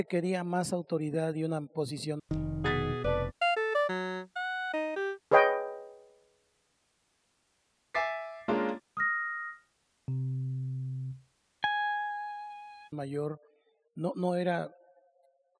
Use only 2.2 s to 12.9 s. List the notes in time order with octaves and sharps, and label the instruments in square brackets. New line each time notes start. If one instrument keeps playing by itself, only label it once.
[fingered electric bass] F1 B1 D#3
[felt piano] B2 A6 B6 [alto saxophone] G#4 [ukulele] F#5
[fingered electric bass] F1 [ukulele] A4 D5 [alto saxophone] B4
[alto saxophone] F5
A4
D5
F#3
F#5
D#4
G4
[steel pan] G#4 B4 C#5 D#5 G5
[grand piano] E5 G#5 D6 A6 B6 C7
G#3 A#3 C#4 D4 F4
[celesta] D#6 F6 A#6
[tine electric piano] C3
[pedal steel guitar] G#5